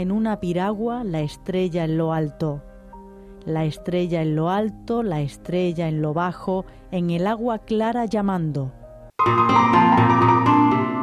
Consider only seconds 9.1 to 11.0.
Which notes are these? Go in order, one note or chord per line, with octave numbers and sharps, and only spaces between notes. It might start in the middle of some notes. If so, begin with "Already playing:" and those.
C6 D#6
A#2
C6 D#6
C4
A#5 D6
F3 A5 C6
G5 A#5
A#2
A#5 D6
A#2 D#6
A#5 D6
D4 A5 C6
C3